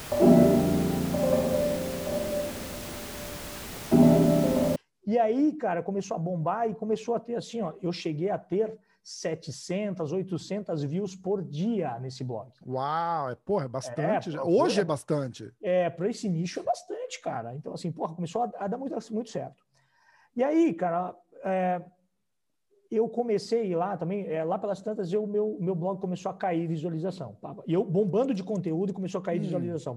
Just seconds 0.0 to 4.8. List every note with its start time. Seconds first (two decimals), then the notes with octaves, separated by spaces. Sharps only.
0.12 D5
0.20 F2 D3 G3 A#3 F4 E5
1.14 D5
1.23 C5
1.33 D5
2.07 D5
3.91 E2 C3 G3 D4 E5
4.02 D5
4.13 E5
4.43 C5
4.56 D5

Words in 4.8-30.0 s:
E aí, cara, começou a bombar e começou a ter assim, ó, eu cheguei a ter 700, 800 views por dia nesse blog. Uau, é, porra, é bastante. É, já. pô, Hoje é. é bastante. É, para esse nicho é bastante, cara. Então, assim, porra, começou a, a dar muito, muito certo. E aí, cara, é, eu comecei lá também, é, lá pelas tantas, o meu, meu blog começou a cair visualização. E eu bombando de conteúdo e começou a cair Hum. visualização.